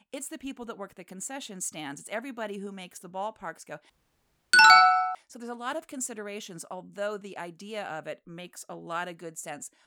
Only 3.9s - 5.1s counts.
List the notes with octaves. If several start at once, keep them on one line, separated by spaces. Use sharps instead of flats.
F#6
A5
E6
F#5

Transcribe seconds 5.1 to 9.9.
So there's a lot of considerations, although the idea of it makes a lot of good sense.